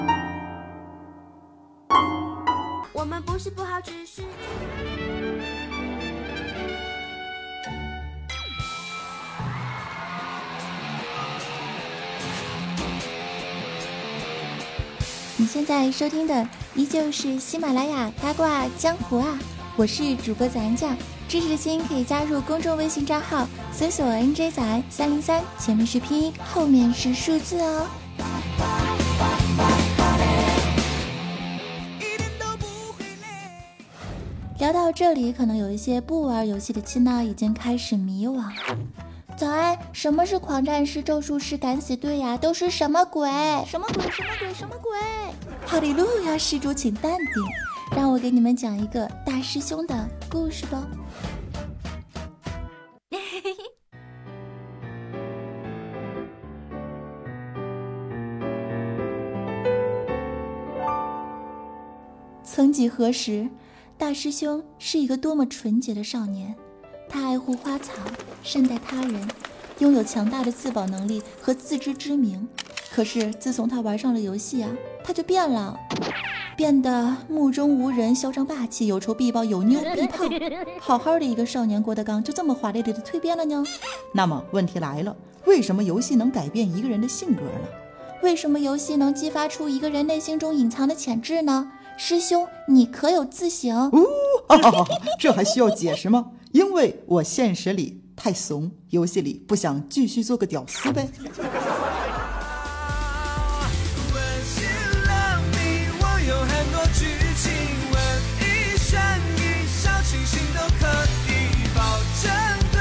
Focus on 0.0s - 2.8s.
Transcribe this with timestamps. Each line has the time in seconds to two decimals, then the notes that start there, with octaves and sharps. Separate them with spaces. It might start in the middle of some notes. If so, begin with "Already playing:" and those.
Already playing: F2 D3 G5
0.08 A#5
1.90 C#6
1.95 C6
2.47 B5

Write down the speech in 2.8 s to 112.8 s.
我们不是不好，只是。你现在收听的依旧是喜马拉雅八卦江湖啊，我是主播咱酱，支持的心可以加入公众微信账号，搜索 NJ 仔三零三，前面是拼音，后面是数字哦。到这里，可能有一些不玩游戏的亲呢，已经开始迷惘。早安，什么是狂战士、咒术师、敢死队呀？都是什么鬼？什么鬼？什么鬼？什么鬼？哈利路亚，施主请淡定，让我给你们讲一个大师兄的故事吧。曾几何时，大师兄是一个多么纯洁的少年，他爱护花草，善待他人，拥有强大的自保能力和自知之明。可是自从他玩上了游戏啊，他就变了，变得目中无人、嚣张霸气、有仇必报、有妞必泡。好好的一个少年郭德纲，就这么华丽丽的蜕变了呢？那么问题来了，为什么游戏能改变一个人的性格呢？为什么游戏能激发出一个人内心中隐藏的潜质呢？师兄，你可有自省？哦，这还需要解释吗？因为我现实里太怂，游戏里不想继续做个屌丝呗。